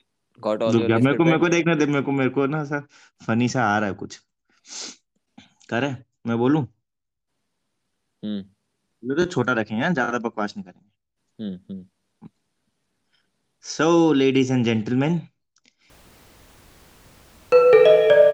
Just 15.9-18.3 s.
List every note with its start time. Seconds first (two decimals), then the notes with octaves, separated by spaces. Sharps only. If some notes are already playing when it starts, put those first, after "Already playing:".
17.52 B4
17.73 A4
17.85 D#5
18.10 D5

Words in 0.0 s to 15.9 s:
got all your मेरे को मेरे को देखना दे मेरे को मेरे को ना सा फनी सा आ रहा है कुछ करे मैं बोलूँ हम्म ये तो छोटा रखेंगे हाँ, ज़्यादा बकवास नहीं करेंगे हम्म हम्म So ladies and gentlemen,